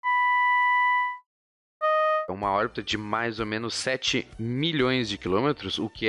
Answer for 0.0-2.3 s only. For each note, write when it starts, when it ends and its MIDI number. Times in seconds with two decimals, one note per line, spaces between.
0.05 1.14 83
1.82 2.20 75